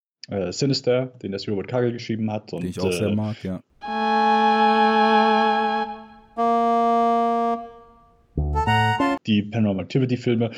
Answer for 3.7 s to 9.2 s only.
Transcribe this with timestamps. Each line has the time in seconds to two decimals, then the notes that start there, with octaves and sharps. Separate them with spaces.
3.88 A3 G#5
6.38 A#3
8.37 D2
8.55 A4
8.67 A2 F#5 A#5
9.00 C#4 F4 A5 C6